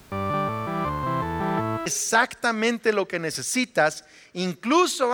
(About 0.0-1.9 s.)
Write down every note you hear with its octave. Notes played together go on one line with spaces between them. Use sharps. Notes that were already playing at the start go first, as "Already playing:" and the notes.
G2 D5
D3 G3
A2
E3 G3
D2 C5
C3 E3
E2 A4
E3 G3
A2 E4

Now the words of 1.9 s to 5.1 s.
exactamente lo que necesitas, incluso